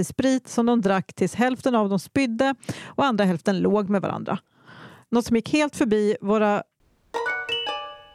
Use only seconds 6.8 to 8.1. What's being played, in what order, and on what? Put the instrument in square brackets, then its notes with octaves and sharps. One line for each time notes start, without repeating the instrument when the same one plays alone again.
[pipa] A#4 A#5 B5
[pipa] D5 F#5 [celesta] F#6 C#7
[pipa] A#4 [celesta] E7 F#7
[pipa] D5 G#5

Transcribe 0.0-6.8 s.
sprit som de drack tills hälften av dem spydde och andra hälften låg med varandra. Något som gick helt förbi våra